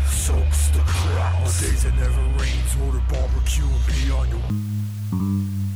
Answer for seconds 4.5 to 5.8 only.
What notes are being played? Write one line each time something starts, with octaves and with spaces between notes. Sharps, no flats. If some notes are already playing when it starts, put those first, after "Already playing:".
Already playing: G#2
F#2
G2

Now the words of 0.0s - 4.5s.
soaks the crowds. On days it never rains, order barbecue and be on your